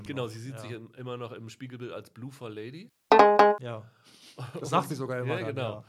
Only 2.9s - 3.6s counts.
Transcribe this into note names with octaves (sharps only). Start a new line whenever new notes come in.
A3
G#3
G#3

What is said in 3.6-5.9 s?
Ja. Das sagt sie sogar immer. Ja, dann, genau.